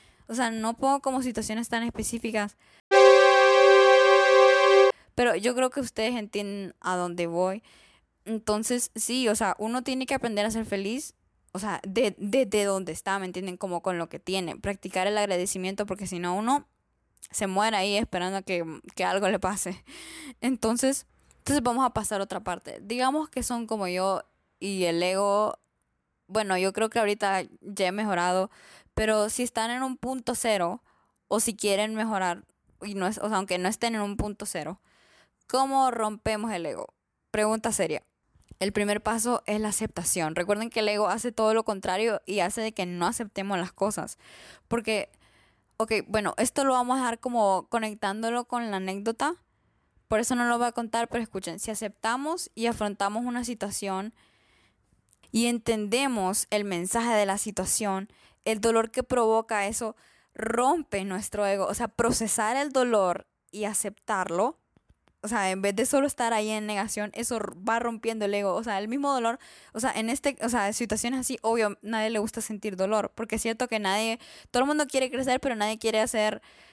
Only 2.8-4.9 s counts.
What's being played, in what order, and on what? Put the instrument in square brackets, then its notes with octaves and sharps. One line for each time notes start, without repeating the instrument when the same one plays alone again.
[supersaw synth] G4 C5 C#5 G5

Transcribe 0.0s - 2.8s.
O sea, no pongo como situaciones tan específicas,